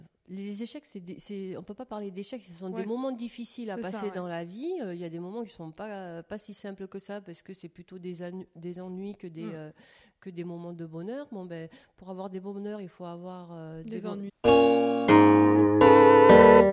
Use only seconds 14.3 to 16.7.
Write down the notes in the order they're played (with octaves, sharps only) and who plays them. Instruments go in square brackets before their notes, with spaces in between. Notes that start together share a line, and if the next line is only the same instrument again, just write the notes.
[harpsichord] A#2 C#4
[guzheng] G#2 C6
[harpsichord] C#3 [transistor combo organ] A4 B4
[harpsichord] D#2 [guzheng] G3